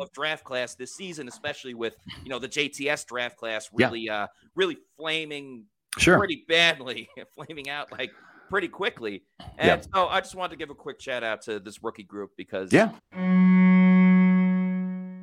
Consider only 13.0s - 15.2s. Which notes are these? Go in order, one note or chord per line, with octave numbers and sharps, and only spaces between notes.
F#3